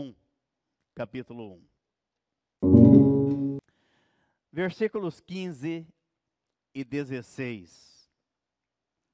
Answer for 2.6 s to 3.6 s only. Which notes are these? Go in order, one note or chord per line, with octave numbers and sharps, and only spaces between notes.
F#2
A#2
C#3
C#3